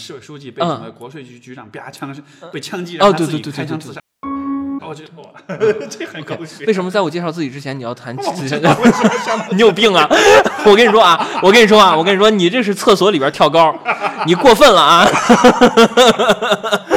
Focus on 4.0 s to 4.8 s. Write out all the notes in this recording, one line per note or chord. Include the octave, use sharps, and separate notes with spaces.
C#4 C#6
C#4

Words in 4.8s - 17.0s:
哦，这哇，这很狗血。为什么在我介绍自己之前你要谈？你有病啊！我跟你说啊，我跟你说啊，我跟你说，你这是厕所里边跳高，你过分了啊！